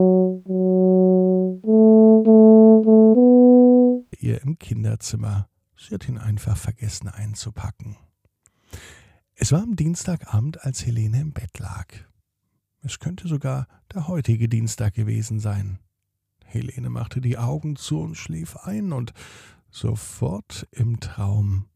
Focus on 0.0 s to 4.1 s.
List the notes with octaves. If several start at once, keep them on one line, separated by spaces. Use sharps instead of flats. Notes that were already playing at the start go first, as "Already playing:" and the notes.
Already playing: F#3
F#3
A3
A3
A3
B3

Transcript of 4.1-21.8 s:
ihr im Kinderzimmer. Sie hat ihn einfach vergessen einzupacken. Es war am Dienstagabend, als Helene im Bett lag. Es könnte sogar der heutige Dienstag gewesen sein. Helene machte die Augen zu und schlief ein, und sofort im Traum